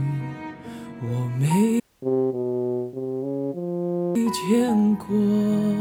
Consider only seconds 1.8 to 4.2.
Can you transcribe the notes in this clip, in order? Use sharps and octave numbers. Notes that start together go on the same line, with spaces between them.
C3
B2
C3
C#3
F3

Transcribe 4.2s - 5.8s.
见过，